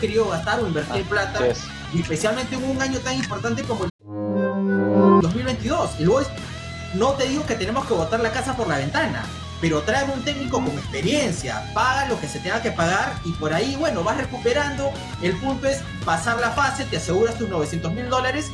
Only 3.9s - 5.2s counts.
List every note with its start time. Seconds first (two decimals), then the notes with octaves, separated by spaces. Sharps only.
4.02 G#2
4.24 G3
4.35 C5
4.46 G3
4.67 G#2 B4
4.89 G3
5.00 F4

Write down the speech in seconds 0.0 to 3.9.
querido gastar o invertir ah, plata. Y especialmente en un año tan importante como el